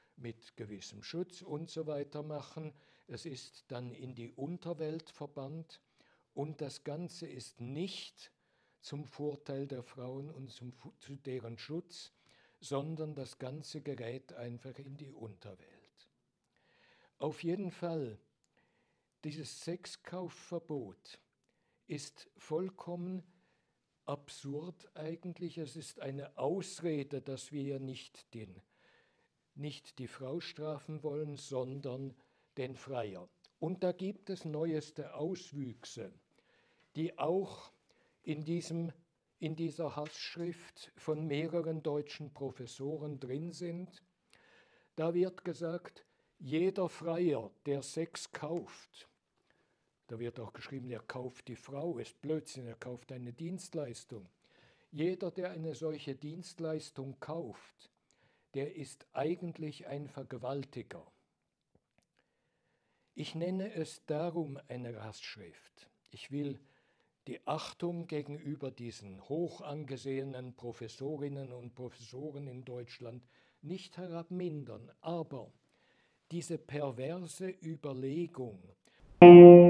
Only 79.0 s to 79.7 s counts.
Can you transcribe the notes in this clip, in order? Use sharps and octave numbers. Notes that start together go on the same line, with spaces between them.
F3